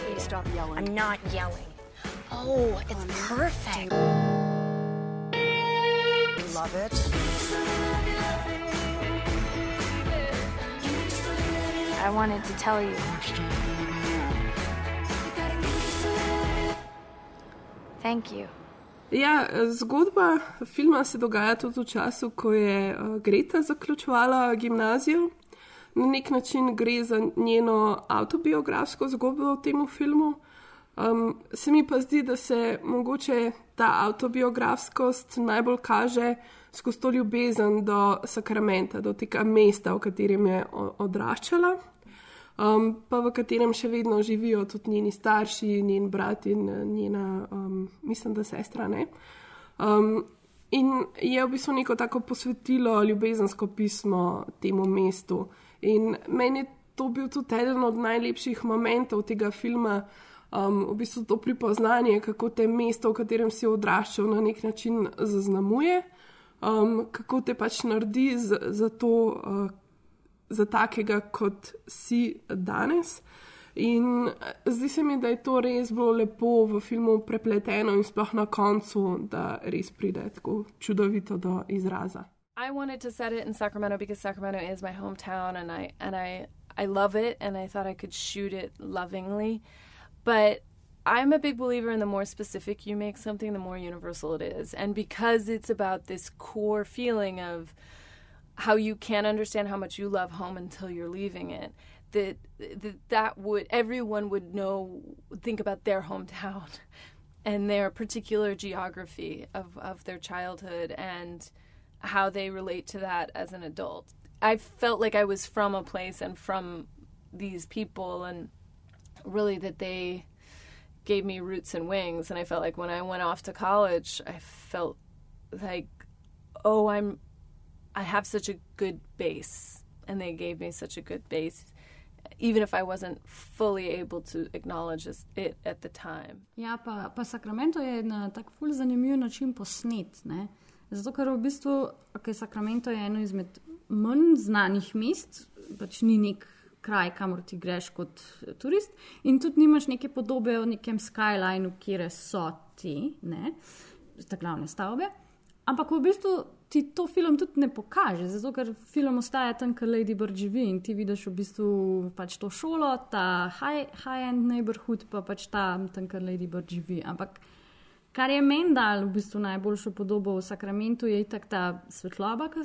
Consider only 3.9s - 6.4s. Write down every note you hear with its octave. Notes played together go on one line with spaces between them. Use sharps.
A#2 D#3 G#3
A#4